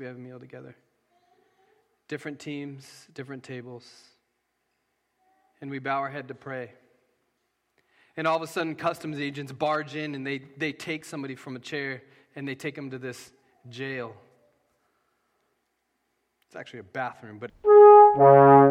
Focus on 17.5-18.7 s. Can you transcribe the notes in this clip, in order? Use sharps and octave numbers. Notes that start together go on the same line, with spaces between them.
G#4
C#3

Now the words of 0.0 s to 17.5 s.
we have a meal together different teams, different tables. And we bow our head to pray. And all of a sudden, customs agents barge in and they, they take somebody from a chair and they take them to this jail. It's actually a bathroom, but